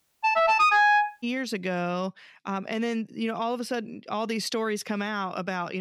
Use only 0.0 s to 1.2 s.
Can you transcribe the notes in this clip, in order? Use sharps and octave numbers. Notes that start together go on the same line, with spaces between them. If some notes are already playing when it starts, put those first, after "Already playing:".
A5
E5
A5
D#6
G#5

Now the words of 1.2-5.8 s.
years ago. Um, and then you know all of a sudden all these stories come out about you